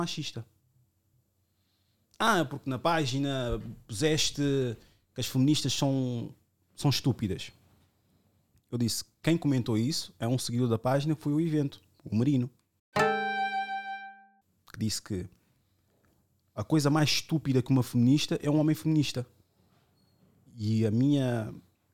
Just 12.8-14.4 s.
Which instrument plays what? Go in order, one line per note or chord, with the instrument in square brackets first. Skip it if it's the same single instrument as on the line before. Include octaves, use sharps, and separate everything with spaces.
[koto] G#3 A4 [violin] G5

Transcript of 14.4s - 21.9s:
que disse que a coisa mais estúpida que uma feminista é um homem feminista. E a minha,